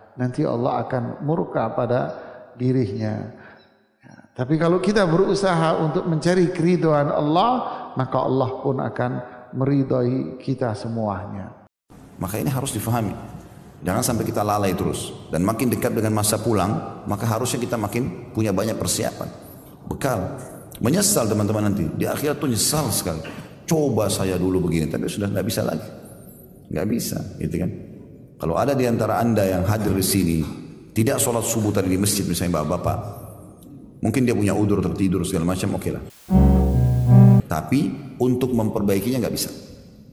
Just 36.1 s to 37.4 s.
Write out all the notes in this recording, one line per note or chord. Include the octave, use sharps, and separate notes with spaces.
C#2 F#3
B2
B2 G3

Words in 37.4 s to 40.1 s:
Tapi untuk memperbaikinya nggak bisa.